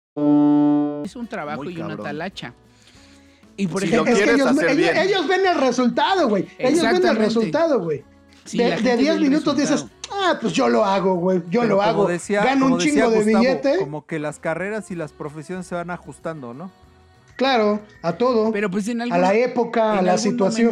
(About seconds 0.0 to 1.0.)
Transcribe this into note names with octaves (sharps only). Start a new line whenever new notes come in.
D3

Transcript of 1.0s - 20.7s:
es un trabajo Muy y una talacha. Y por Si ejemplo, lo Es que ellos, hacer ellos- bien. ellos ven el resultado, güey. Ellos ven el resultado, güey. sí, de, de ve 10 el minutos dices, resultado. Ah, pues yo lo hago, güey. Yo pero lo como hago. decía- Gano como un decía chingo de Gustavo, billete. Como que las carreras y las profesiones se van ajustando, ¿no? Claro, a todo. Pero pues en algún, a la época, a en la algún situación.